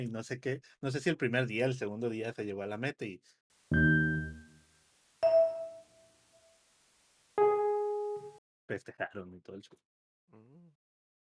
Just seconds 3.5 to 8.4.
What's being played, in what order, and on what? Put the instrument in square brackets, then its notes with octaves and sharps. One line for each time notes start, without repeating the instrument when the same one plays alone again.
[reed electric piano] D#2 G6
[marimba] E5
[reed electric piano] G#4